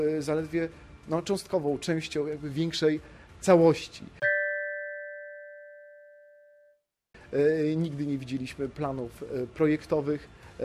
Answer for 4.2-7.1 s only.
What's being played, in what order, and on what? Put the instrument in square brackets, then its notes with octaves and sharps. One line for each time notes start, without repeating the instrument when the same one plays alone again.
[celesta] D5 G6 A6 B6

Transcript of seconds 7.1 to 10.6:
E, nigdy nie widzieliśmy planów e, projektowych